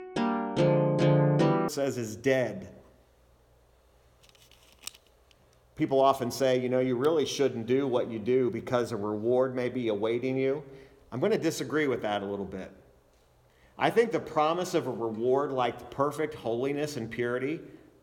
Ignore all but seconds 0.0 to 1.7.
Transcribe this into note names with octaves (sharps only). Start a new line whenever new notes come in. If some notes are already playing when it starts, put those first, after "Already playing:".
Already playing: F#4
G3 A#3 D4
D3 F3 G#3
D3 F3 G#3
E3 G3 B3 F#4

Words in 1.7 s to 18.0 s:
says is dead. People often say, you know, you really shouldn't do what you do because a reward may be awaiting you. I'm going to disagree with that a little bit. I think the promise of a reward like the perfect holiness and purity